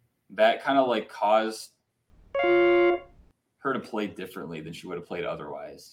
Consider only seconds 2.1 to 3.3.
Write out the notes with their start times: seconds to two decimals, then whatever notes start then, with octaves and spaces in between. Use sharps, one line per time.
2.35 C#5
2.39 F5
2.44 F4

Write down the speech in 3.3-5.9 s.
her to play differently than she would have played otherwise.